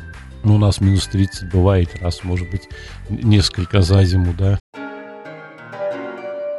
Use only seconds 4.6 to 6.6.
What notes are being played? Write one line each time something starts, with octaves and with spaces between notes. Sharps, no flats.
G#3 C#4 A#4 A5
D#3 C5 C#5
A#2
G3 G4 A#4 B4 D5 G#5
F#3 A#3 C#4 F4 F#4
D5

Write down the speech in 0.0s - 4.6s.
Ну, у нас минус 30 бывает раз, может быть, несколько за зиму, да.